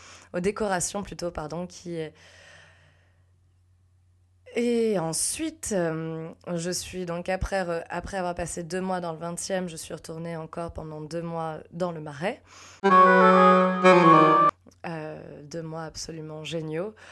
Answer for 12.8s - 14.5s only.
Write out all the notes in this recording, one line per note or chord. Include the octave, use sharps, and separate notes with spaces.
G3
F#3 C#5
B4
A4
G4
G#4
F#3
F3
E3 C#5
D#3 D5